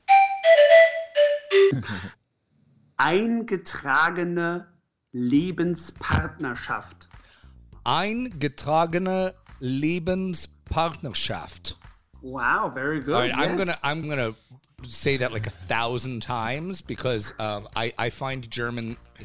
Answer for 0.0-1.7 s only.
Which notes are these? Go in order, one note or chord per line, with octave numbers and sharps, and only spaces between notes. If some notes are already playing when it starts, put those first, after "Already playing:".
G5
E5
D5
E5
D5
G4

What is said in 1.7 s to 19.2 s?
Eingetragene Lebenspartnerschaft. Eingetragene Lebenspartnerschaft. Wow, very good. All right, I'm gonna I'm gonna say that like a thousand times because um, I I find German